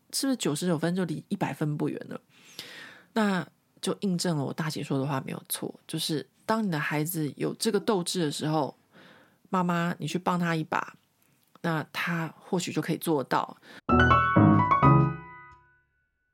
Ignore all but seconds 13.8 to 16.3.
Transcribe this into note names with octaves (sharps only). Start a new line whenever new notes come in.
E1 E2 B2 E6
F#6
C#6 E6
A1 G#2 D#3
B5
C#6
C#2 C#3 E3 B5 D#6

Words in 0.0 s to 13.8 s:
是不是九十九分就离一百分不远了？那就印证了我大姐说的话没有错，就是当你的孩子有这个斗志的时候，妈妈你去帮他一把，那他或许就可以做到。